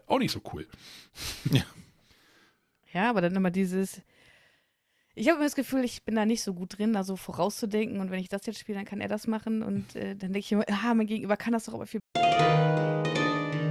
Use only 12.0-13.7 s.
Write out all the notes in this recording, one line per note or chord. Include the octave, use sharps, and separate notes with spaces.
F5
D#5
D5
D#3 B4
G#3
D#5
D4 D5
D#3